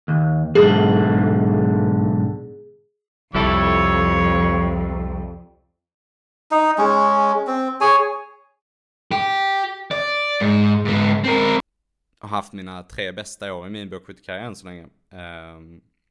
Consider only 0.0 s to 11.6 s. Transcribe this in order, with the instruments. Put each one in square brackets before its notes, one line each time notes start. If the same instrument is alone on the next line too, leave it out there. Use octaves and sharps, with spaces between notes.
[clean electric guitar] D#2
[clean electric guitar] B1 G#2 D3 [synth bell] G#4
[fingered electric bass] C2 [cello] F2 [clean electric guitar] G3 E4 A4 [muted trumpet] C#5
[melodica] D#4
G#3 C#4
C4
G#4 C#5 G#5
[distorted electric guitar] G4
D5
G#2
G#2 B3
C4 A#4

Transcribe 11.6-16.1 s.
har haft mina tre bästa år i min bågskyttekarriär än så länge. Eh,